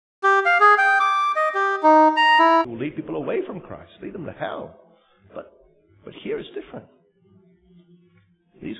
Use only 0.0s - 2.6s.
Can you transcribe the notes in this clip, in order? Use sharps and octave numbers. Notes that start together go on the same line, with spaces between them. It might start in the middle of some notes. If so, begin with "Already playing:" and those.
G4
F5
G#4
G5
D6
D#5
G4
D#4
A#5
E4